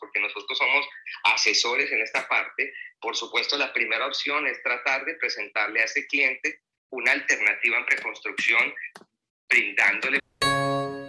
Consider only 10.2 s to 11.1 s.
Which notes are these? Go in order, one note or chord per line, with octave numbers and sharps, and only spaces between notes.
C#3 C#5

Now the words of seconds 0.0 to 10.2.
porque nosotros somos asesores en esta parte, por supuesto la primera opción es tratar de presentarle a ese cliente una alternativa en preconstrucción brindándole